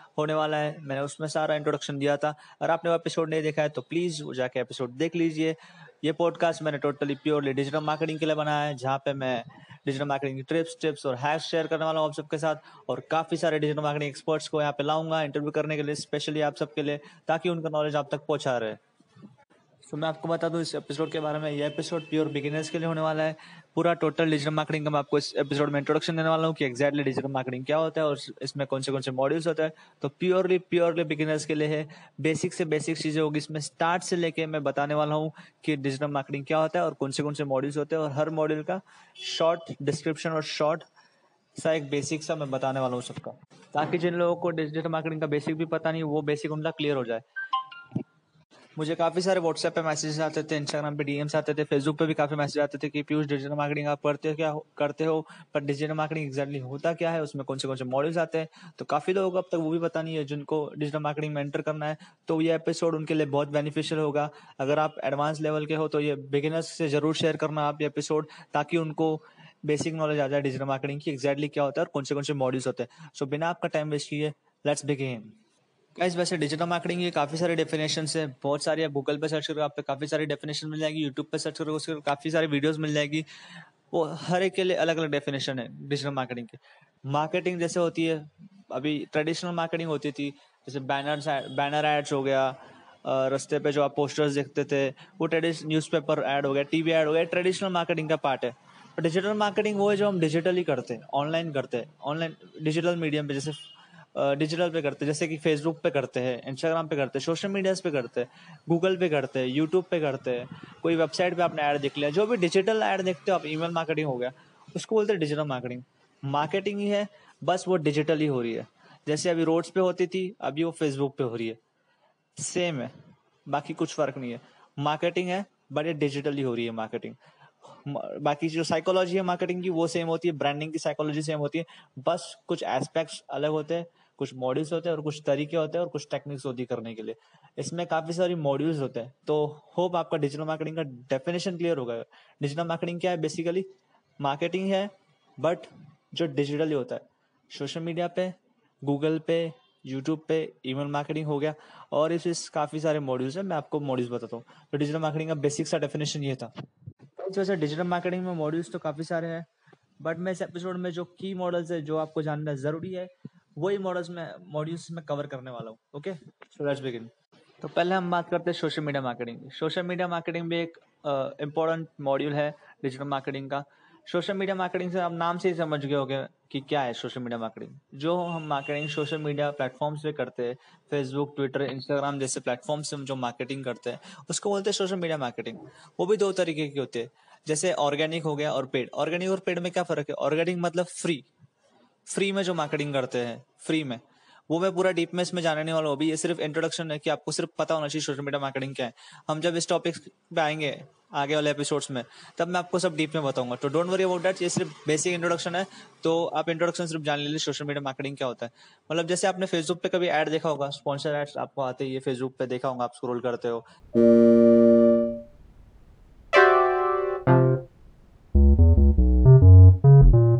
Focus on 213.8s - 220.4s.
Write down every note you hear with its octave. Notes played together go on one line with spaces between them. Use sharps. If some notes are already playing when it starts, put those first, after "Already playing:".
A#2 D5
F#4 G4 C5 D5 E5
C3 F3
C#2
E2
C#2
B1
C3
F#2
C#3
F1
A#2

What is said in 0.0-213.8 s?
होने वाला है। मैंने उसमें सारा इंट्रोडक्शन दिया था। अगर आपने वो एपिसोड नहीं देखा है तो प्लीज़ वो जाके एपिसोड देख लीजिए। ये पॉडकास्ट मैंने टोटली प्योरली डिजिटल मार्केटिंग के लिए बनाया है जहाँ पे मैं डिजिटल मार्केटिंग की ट्रिप्स टिप्स और हैक्स शेयर करने वाला हूँ आप सबके साथ। और काफ़ी सारे डिजिटल मार्केटिंग एक्सपर्ट्स को यहाँ पे लाऊँगा इंटरव्यू करने के लिए स्पेशली आप सबके लिए ताकि उनका नॉलेज आप तक पहुँचा रहे। तो मैं आपको बता दूँ, इस एपिसोड के बारे में यह एपिसोड प्योर बिगिनर्स के लिए होने वाला है। पूरा टोटल डिजिटल मार्केटिंग का मैं आपको इस एपिसोड में इंट्रोडक्शन देने वाला हूँ कि एक्जैक्टली डिजिटल मार्केटिंग क्या होता है और इसमें कौन से कौन से मॉड्यूल्स होते हैं। तो प्योरली प्योरली बिगिनर्स के लिए है। बेसिक से बेसिक चीज़ें होगी। इसमें स्टार्ट से लेके मैं बताने वाला हूँ कि डिजिटल मार्केटिंग क्या होता है और कौन से कौन से मॉड्यूल्स होते हैं और हर मॉड्यूल का शॉर्ट डिस्क्रिप्शन और शॉर्ट सा एक बेसिक सा मैं बताने वाला हूँ सबका। ताकि जिन लोगों को डिजिटल मार्केटिंग का बेसिक भी पता नहीं, वो बेसिक उनका क्लियर हो जाए। मुझे काफ़ी सारे व्हाट्सएप पे मैसेजेस आते थे इंस्टाग्राम पे डीएम्स आते थे फेसबुक पे भी काफ़ी मैसेज आते थे कि, पीयूष डिजिटल मार्केटिंग आप करते हो क्या करते हो? पर डिजिटल मार्केटिंग एक्जैक्टली होता क्या है? उसमें कौन से कौन से मॉडल्स आते हैं? तो काफ़ी लोगों को अब तक वो भी पता नहीं है, जिनको डिजिटल मार्केटिंग में एंटर करना है। तो ये एपिसोड उनके लिए बहुत बेनिफिशियल होगा। अगर आप एडवांस लेवल के हो तो ये बिगिनर्स से ज़रूर शेयर करना आप ये एपिसोड ताकि उनको बेसिक नॉलेज आ जाए डिजिटल मार्केटिंग की एक्जैक्टली क्या होता है और कौन से कौन से मॉडल्स होते हैं। सो बिना आपका टाइम वेस्ट किए लेट्स बिगिन गाइस वैसे डिजिटल मार्केटिंग की काफ़ी सारे डेफिनेशन है। बहुत सारी आप गूगल पे सर्च करो आप पे काफ़ी सारी डेफिनेशन मिल जाएगी। यूट्यूब पे सर्च करो उसके काफ़ी सारी वीडियोस मिल जाएगी। वो हर एक के लिए अलग अलग डेफिनेशन है डिजिटल मार्केटिंग की। मार्केटिंग जैसे होती है, अभी ट्रेडिशनल मार्केटिंग होती थी, जैसे बैनर बैनर एड्स हो गया रस्ते पे जो आप पोस्टर्स देखते थे, वो ट्रेडिशनल न्यूज़पेपर ऐड हो गया टीवी ऐड हो गया ट्रेडिशनल मार्केटिंग का पार्ट है। डिजिटल मार्केटिंग वो है जो हम डिजिटली करते हैं ऑनलाइन करते हैं ऑनलाइन डिजिटल मीडियम पे जैसे डिजिटल पे करते हैं, जैसे कि फेसबुक पे करते हैं इंस्टाग्राम पे करते हैं सोशल मीडियाज पे करते हैं गूगल पे करते हैं यूट्यूब पे करते हैं, कोई वेबसाइट पे आपने ऐड देख लिया, जो भी डिजिटल ऐड देखते हो, आप ईमेल मार्केटिंग हो गया, उसको बोलते हैं डिजिटल मार्केटिंग मार्केटिंग ही है, बस वो डिजिटल ही हो रही है। जैसे अभी रोड्स पे होती थी, अभी वो फेसबुक पे हो रही है। सेम है, बाकी कुछ फ़र्क नहीं है। मार्केटिंग है बट ये डिजिटली हो रही है मार्केटिंग बाकी जो साइकोलॉजी है मार्केटिंग की वो सेम होती है ब्रांडिंग की साइकोलॉजी सेम होती है। बस कुछ एस्पेक्ट्स अलग होते हैं कुछ मॉड्यूल्स होते हैं और कुछ तरीके होते हैं और कुछ टेक्निक्स होती है करने के लिए। इसमें काफ़ी सारी मॉड्यूल्स होते हैं। तो होप आपका डिजिटल मार्केटिंग का डेफिनेशन क्लियर होगा। डिजिटल मार्केटिंग क्या है? बेसिकली मार्केटिंग है बट जो डिजिटली होता है। सोशल मीडिया पे गूगल पे यूट्यूब पे ईमेल मार्केटिंग हो गया और इस, काफ़ी सारे मॉड्यूल्स है। मैं आपको मॉड्यूल्स बताता हूँ। तो डिजिटल मार्केटिंग का बेसिक सा डेफिनेशन ये था। वैसे डिजिटल मार्केटिंग में मॉड्यूल्स तो काफ़ी सारे हैं बट मैं इस एपिसोड में जो की मॉडल्स है जो आपको जानना ज़रूरी है वही मॉडल्स में मॉड्यूल्स में कवर करने वाला हूँ ओके सो लेट्स बिगिन तो पहले हम बात करते हैं सोशल मीडिया मार्केटिंग की। सोशल मीडिया मार्केटिंग भी एक इम्पोर्टेंट uh, मॉड्यूल है डिजिटल मार्केटिंग का। सोशल मीडिया मार्केटिंग से आप नाम से ही समझ गए होंगे कि क्या है सोशल मीडिया मार्केटिंग। जो हम मार्केटिंग सोशल मीडिया प्लेटफॉर्म से करते हैं फेसबुक ट्विटर इंस्टाग्राम जैसे प्लेटफॉर्म से हम जो मार्केटिंग करते हैं, उसको बोलते हैं सोशल मीडिया मार्केटिंग। वो भी दो तरीके की होती है। जैसे ऑर्गेनिक हो गया और पेड। ऑर्गेनिक और पेड में क्या फ़र्क है? ऑर्गेनिक मतलब फ्री। फ्री में जो मार्केटिंग करते हैं, फ्री में। वो मैं पूरा डीप में इसमें जानने नहीं वाला हूँ अभी। ये सिर्फ़ इंट्रोडक्शन है कि आपको सिर्फ़ पता होना चाहिए सोशल मीडिया मार्केटिंग क्या है। हम जब इस टॉपिक पे आएँगे, आगे वाले एपिसोड्स में, तब मैं आपको सब डीप में बताऊँगा। तो डोंट वरी अबाउट दैट ये सिर्फ़ बेसिक इंट्रोडक्शन है। तो आप इंट्रोडक्शन सिर्फ़ जान लीजिए सोशल मीडिया मार्केटिंग क्या होता है। मतलब जैसे आपने फेसबुक पे कभी ऐड देखा होगा स्पॉन्सर एड्स आपको आते ही फेसबुक पे देखा होगा, आप स्क्रोल करते हो